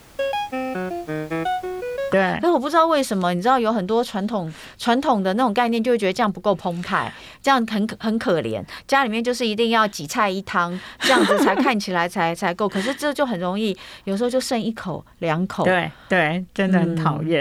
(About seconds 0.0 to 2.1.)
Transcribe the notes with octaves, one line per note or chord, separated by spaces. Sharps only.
C#5
G#5
C4
F#3
F4
D#3
E3
F#5
F#4
B4
C#5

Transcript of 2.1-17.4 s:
对。可是我不知道为什么，你知道有很多传统传统的那种概念，就会觉得这样不够澎湃，这样很很可怜。家里面就是一定要几菜一汤，这样子才看起来 才才够。可是这就很容易，有时候就剩一口两口。对对，真的很讨厌。